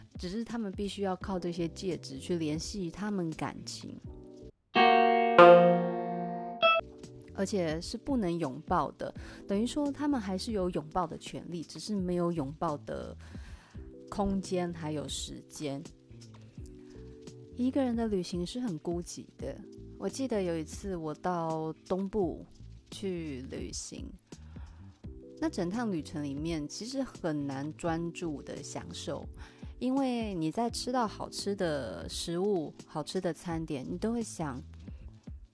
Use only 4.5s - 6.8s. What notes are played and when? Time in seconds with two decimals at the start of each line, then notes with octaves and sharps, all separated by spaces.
4.75 A#3 F#4 G4
5.38 F3
6.63 E5